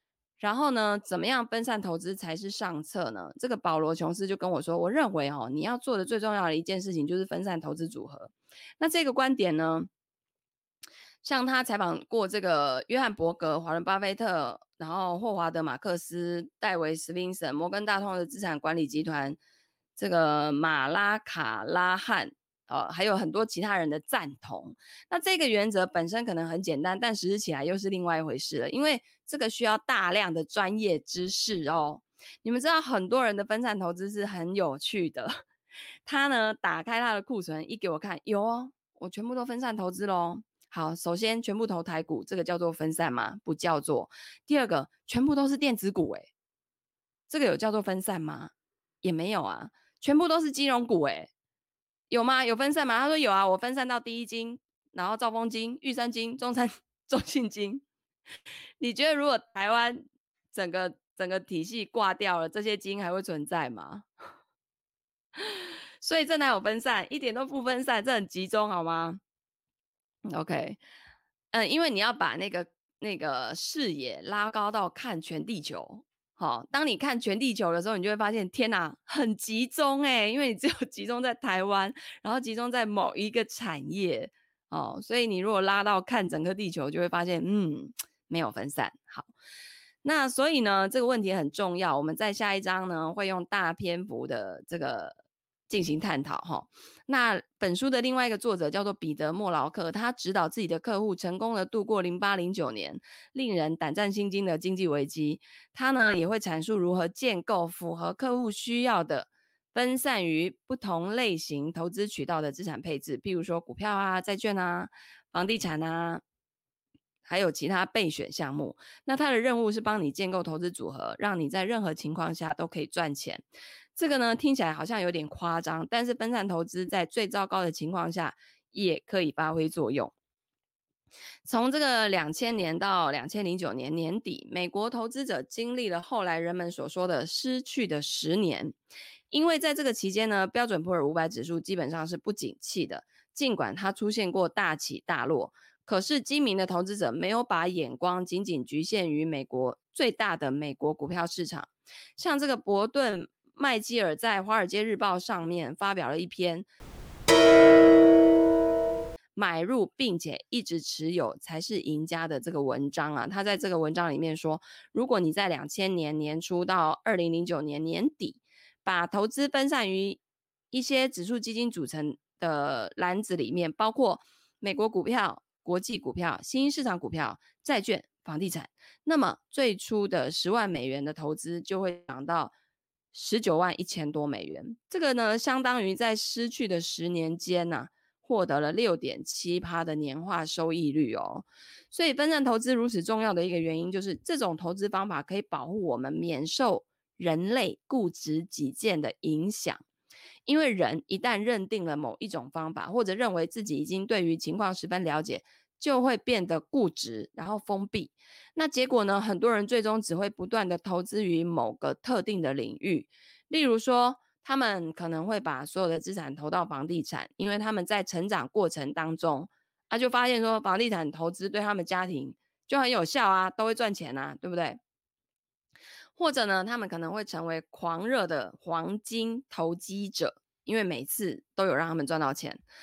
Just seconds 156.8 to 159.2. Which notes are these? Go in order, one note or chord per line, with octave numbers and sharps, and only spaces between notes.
E4 A#4 B4 C#5 D#5 E5